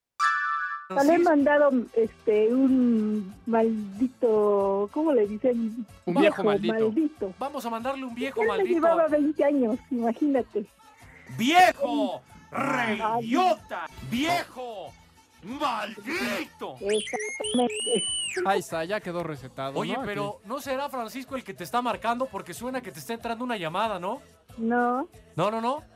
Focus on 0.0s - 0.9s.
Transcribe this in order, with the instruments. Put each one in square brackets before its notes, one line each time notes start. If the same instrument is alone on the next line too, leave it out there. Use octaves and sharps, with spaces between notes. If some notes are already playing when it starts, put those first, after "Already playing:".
[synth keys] D6 E6 F#6 G#6 A6